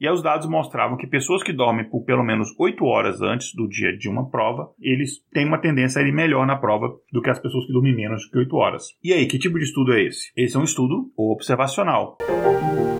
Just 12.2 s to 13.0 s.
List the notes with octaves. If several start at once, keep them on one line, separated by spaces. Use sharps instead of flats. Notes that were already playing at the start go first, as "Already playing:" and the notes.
Already playing: A#4 D5
F3 G#4 C5
C3 G4 A#4
D#3
A#2